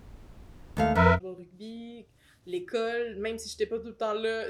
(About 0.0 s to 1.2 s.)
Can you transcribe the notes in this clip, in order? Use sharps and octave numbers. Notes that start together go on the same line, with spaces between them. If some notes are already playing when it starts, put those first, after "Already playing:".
D#2 A3 F5
F2 A#4 B4 E5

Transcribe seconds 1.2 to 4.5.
vais au rugby, l'école, même si j'étais pas tout le temps là,